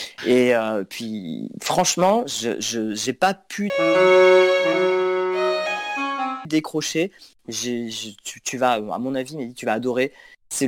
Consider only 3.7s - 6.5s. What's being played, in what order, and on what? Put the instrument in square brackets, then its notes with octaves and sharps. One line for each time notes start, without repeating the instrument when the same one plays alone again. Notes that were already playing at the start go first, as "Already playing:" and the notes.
Already playing: [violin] C#5
[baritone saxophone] E3
F#3
E3
F#3
[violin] D#5
G#5
[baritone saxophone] C#4
C4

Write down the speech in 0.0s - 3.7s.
Et puis, franchement, je j'ai pas pu